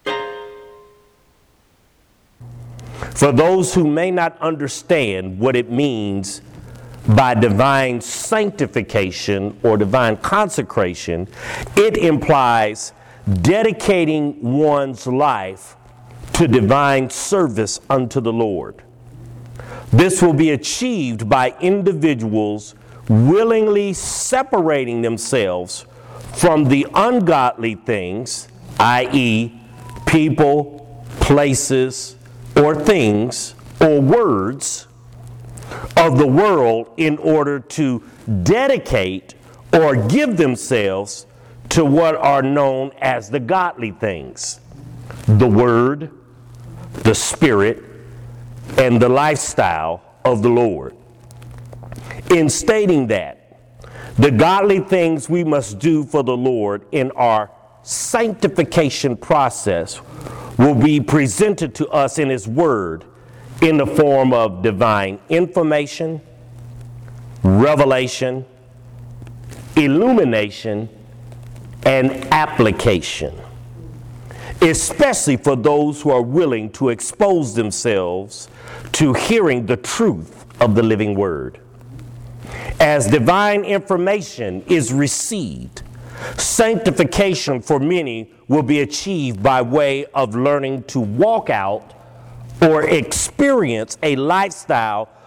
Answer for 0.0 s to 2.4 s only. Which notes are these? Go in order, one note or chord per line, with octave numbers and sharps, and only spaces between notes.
G#4 C5 D5 F5 G5 A#5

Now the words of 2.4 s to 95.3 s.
For those who may not understand what it means by divine sanctification or divine consecration, it implies dedicating one's life to divine service unto the Lord. This will be achieved by individuals willingly separating themselves from the ungodly things, i.e., people, places, or things, or words of the world in order to dedicate or give themselves to what are known as the godly things the Word, the Spirit, and the lifestyle of the Lord. In stating that, the godly things we must do for the Lord in our sanctification process will be presented to us in His Word in the form of divine information, revelation, illumination, and application, especially for those who are willing to expose themselves to hearing the truth of the living Word. As divine information is received, sanctification for many will be achieved by way of learning to walk out or experience a lifestyle